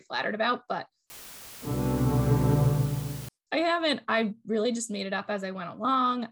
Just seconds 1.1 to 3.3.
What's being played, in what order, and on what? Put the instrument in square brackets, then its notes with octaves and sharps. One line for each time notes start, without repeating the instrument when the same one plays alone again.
[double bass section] C2 B2 D3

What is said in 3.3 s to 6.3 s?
I haven't. I really just made it up as I went along.